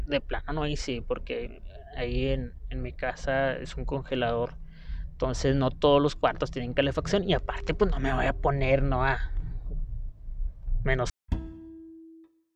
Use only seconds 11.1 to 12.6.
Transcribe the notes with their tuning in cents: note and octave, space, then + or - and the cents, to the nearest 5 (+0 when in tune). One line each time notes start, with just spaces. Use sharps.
E4 -25